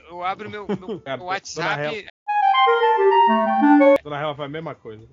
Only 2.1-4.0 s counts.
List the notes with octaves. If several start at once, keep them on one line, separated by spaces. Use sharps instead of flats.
G#5
G5
C6
A#4
A5
G4
A#5
A3
G5
D4
C#5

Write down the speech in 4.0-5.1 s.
Dona Hel faz a mesma coisa.